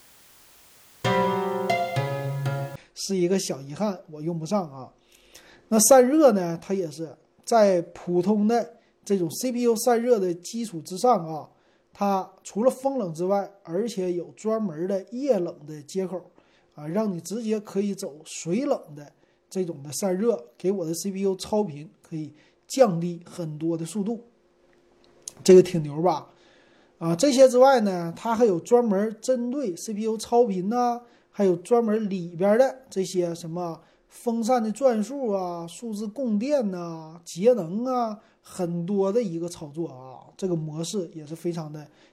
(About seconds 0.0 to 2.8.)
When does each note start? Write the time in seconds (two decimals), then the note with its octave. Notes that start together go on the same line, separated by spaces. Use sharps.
1.04 F#3 G3 C5
1.70 F5
1.96 C#3
2.45 C#3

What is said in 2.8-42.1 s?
是一个小遗憾，我用不上啊。那散热呢，它也是在普通的这种 CPU 散热的基础之上啊，它除了风冷之外，而且有专门的液冷的接口啊，让你直接可以走水冷的 这种的散热，给我的 CPU 超频，可以 降低很多的速度，这个挺牛吧？啊，这些之外呢，它还有专门针对 CPU 超频呢，还有专门里边的这些什么 风扇的转速啊、数字供电呐、节能啊，很多的一个操作啊，这个模式也是非常的